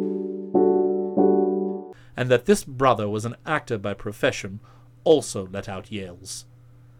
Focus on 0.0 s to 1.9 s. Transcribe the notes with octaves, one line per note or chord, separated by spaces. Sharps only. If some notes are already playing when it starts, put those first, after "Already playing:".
Already playing: G3 D4 F#4 A4
G3 D4 F#4 A4
G3 D4 F#4 A4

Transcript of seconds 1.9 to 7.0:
and that this brother was an actor by profession, also let out yells.